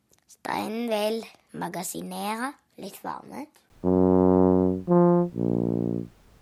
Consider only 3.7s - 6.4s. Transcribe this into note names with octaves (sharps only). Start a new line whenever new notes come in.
F#2
F3
A#1